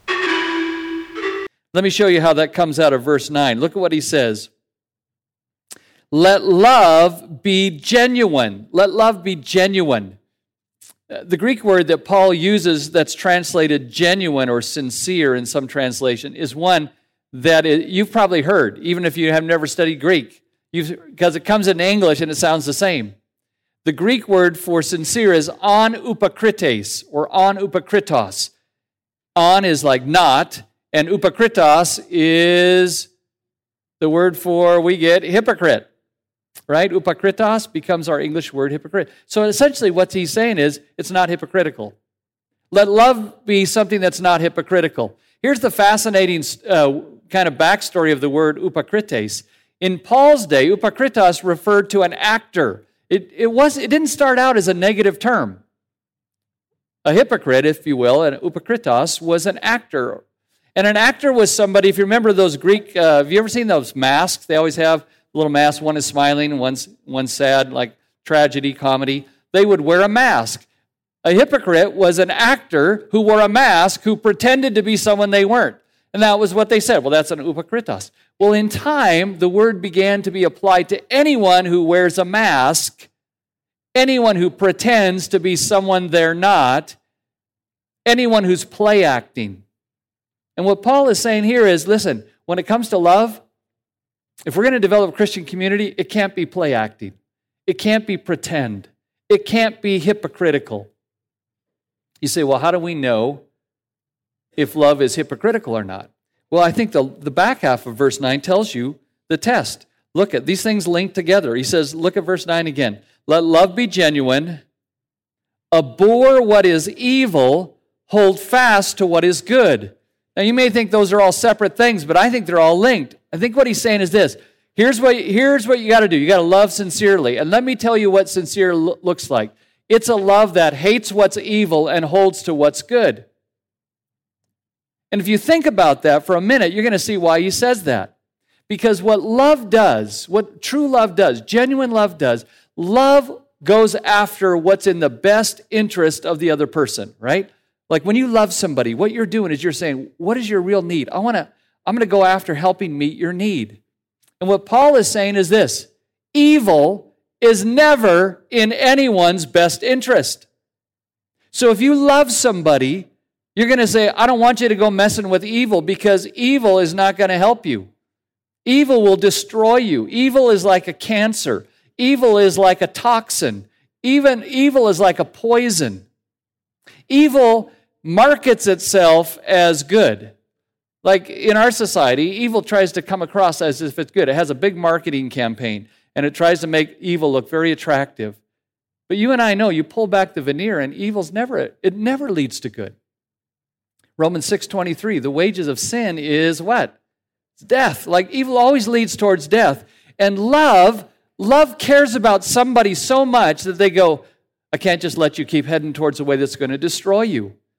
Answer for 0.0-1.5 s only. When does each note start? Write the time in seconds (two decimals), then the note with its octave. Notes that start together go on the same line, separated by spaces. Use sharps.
0.08 F#4
0.22 F#4
0.28 E4
1.16 A4
1.22 G4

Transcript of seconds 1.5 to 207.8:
Let me show you how that comes out of verse 9. Look at what he says. Let love be genuine. Let love be genuine. Uh, the Greek word that Paul uses that's translated genuine or sincere in some translation is one that you've probably heard, even if you have never studied Greek, because it comes in English and it sounds the same. The Greek word for sincere is on upakrites or on upakritos. On is like not, and upakritos is the word for we get hypocrite. Right? Upakritas becomes our English word hypocrite. So essentially, what he's saying is it's not hypocritical. Let love be something that's not hypocritical. Here's the fascinating uh, kind of backstory of the word upakrites. In Paul's day, upakritas referred to an actor. It, it, was, it didn't start out as a negative term. A hypocrite, if you will, and upakritas was an actor. And an actor was somebody, if you remember those Greek, uh, have you ever seen those masks? They always have little masks. One is smiling, one's, one's sad, like tragedy, comedy. They would wear a mask. A hypocrite was an actor who wore a mask who pretended to be someone they weren't. And that was what they said. Well, that's an upakritos. Well, in time, the word began to be applied to anyone who wears a mask, anyone who pretends to be someone they're not, anyone who's play acting. And what Paul is saying here is listen, when it comes to love, if we're going to develop a Christian community, it can't be play acting, it can't be pretend, it can't be hypocritical. You say, well, how do we know if love is hypocritical or not. Well, I think the, the back half of verse 9 tells you the test. Look at these things linked together. He says, look at verse 9 again. Let love be genuine, abhor what is evil, hold fast to what is good. Now, you may think those are all separate things, but I think they're all linked. I think what he's saying is this here's what, here's what you got to do you got to love sincerely. And let me tell you what sincere lo- looks like it's a love that hates what's evil and holds to what's good. And if you think about that for a minute, you're going to see why he says that. Because what love does, what true love does, genuine love does, love goes after what's in the best interest of the other person, right? Like when you love somebody, what you're doing is you're saying, What is your real need? I want to, I'm going to go after helping meet your need. And what Paul is saying is this evil is never in anyone's best interest. So if you love somebody, you're going to say, I don't want you to go messing with evil because evil is not going to help you. Evil will destroy you. Evil is like a cancer. Evil is like a toxin. Even evil is like a poison. Evil markets itself as good. Like in our society, evil tries to come across as if it's good. It has a big marketing campaign and it tries to make evil look very attractive. But you and I know you pull back the veneer and evil's never it never leads to good. Romans 6:23, the wages of sin is what? It's death. Like evil always leads towards death. And love, love cares about somebody so much that they go, I can't just let you keep heading towards a way that's going to destroy you.